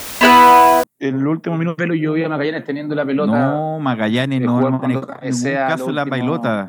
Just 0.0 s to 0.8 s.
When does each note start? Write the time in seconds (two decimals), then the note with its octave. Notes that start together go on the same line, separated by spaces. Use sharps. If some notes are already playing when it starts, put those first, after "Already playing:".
0.21 B3 E4 B4 F#5